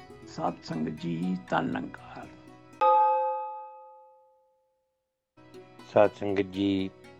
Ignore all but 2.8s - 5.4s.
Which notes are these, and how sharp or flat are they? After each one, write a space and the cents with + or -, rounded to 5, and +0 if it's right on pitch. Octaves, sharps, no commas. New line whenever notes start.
C5 +0 A5 -45 D#6 +0